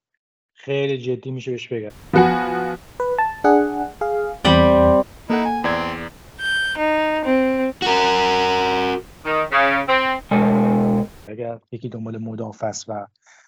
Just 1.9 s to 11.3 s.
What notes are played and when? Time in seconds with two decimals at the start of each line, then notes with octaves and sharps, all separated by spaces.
2.13 F3 B3 F#4 F#5 G#5
3.00 B4
3.18 A5
3.44 D4 G#4 F#5
4.01 G#4 F5
4.45 E2 G3 C4 B5
5.30 A#3 D#4 E4 A4 F#5
5.45 G#5
5.64 E2 C4 D5 G#6
6.40 G6
6.77 D#4
7.24 C4
7.82 F#4 A#4
9.25 D#3
9.51 C#3
9.88 C4
10.31 B2 G#3 C#5 G#5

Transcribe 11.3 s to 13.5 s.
اگر یکی دنبال مدافع و